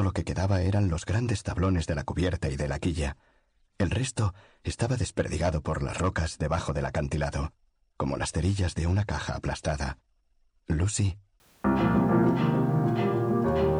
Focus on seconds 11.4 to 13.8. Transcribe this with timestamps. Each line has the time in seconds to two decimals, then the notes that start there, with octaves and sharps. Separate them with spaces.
11.64 C2
11.79 A#2 F3 A#3
11.94 C2
12.09 A#2 F3 A#3
12.24 C3
12.39 D#3 A#3
12.54 C3
12.69 D#3 A#3
12.84 A#2
12.99 G3 A#3
13.14 A#2
13.29 G3 A#3
13.44 D#2
13.58 D#3 G3